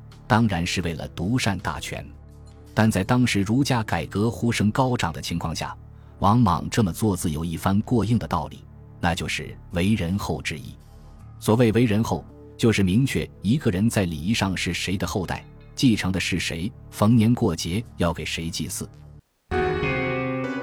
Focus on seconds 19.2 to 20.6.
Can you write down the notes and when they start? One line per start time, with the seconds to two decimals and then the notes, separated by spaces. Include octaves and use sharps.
19.51 D#2 F#4 G#4 F#5
19.82 C3
20.44 C#4 B4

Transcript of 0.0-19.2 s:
当然是为了独善大权。但在当时儒家改革呼声高涨的情况下，王莽这么做自有一番过硬的道理，那就是为人后之意。所谓为人后，就是明确一个人在礼仪上是谁的后代，继承的是谁，逢年过节要给谁祭祀。